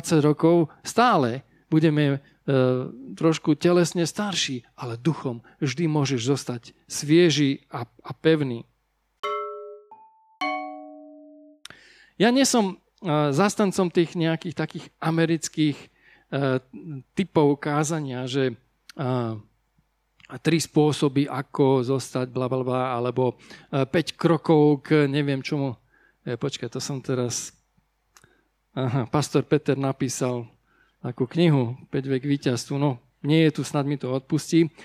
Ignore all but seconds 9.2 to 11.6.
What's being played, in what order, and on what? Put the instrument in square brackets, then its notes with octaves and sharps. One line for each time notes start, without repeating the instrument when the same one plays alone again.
[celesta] G#4 D5 [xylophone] C#6 E6 C7
[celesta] A5
[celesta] D4 D#5 [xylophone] F#5 C#6 C#7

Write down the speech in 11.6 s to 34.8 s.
Ja nie som e, zastancom tých nejakých takých amerických typov kázania, že e, tri spôsoby, ako zostať, bla, bla, bla, alebo 5 krokov k neviem čomu. E, počkaj, to som teraz... Aha, pastor Peter napísal takú knihu 5 vek víťazstvu. No, nie je tu, snad mi to odpustí.